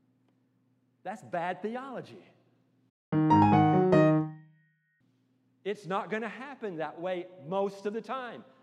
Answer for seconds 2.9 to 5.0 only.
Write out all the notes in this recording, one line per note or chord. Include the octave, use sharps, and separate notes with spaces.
D#3
G#2 A#5
G#5
D#3 F#5
F#3
D#3 D#5